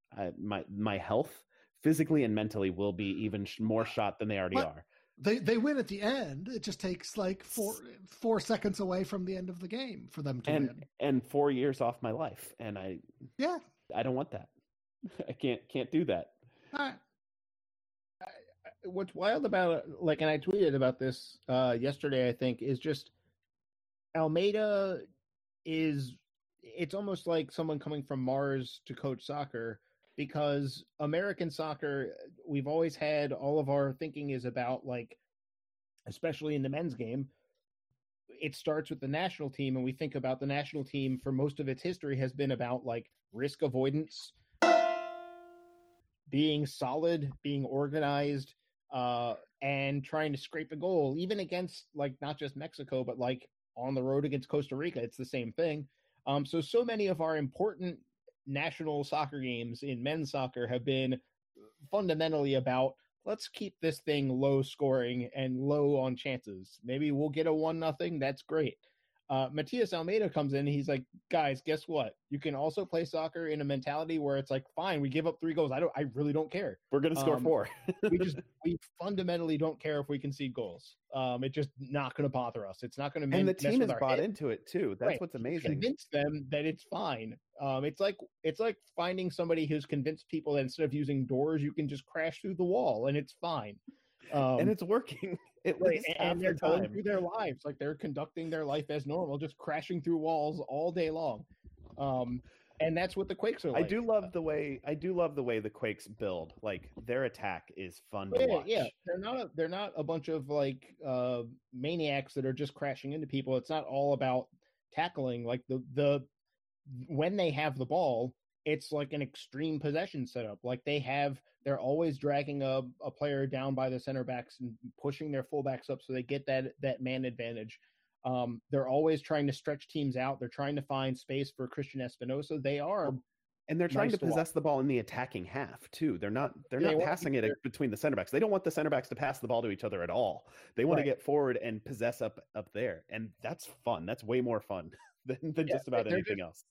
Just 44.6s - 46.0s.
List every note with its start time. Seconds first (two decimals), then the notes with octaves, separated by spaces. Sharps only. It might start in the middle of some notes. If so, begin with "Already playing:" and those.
44.62 F4 E5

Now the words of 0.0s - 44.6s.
I, my my health, physically and mentally, will be even sh- more shot than they already But- are. They they win at the end it just takes like four four seconds away from the end of the game for them to And win and four years off my life, and I yeah I don't want that. I can't can't do that. all right what's wild about like, and I tweeted about this uh, yesterday. I think is just Almeyda is. It's almost like someone coming from Mars to coach soccer because American soccer, we've always had all of our thinking is about like, especially in the men's game, it starts with the national team, and we think about the national team for most of its history has been about like risk avoidance,